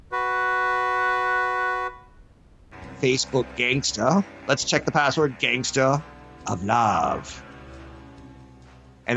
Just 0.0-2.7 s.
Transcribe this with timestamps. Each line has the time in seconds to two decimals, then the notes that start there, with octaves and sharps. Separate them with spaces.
0.12 F#4 B4